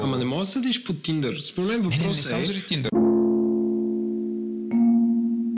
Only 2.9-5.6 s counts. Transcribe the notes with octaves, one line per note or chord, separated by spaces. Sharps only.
A3 C#4 F4
A#3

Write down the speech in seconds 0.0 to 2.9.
Ама не можеш да съдиш по Tinder. Според мен не, не, не въпросът само е, заради Tinder.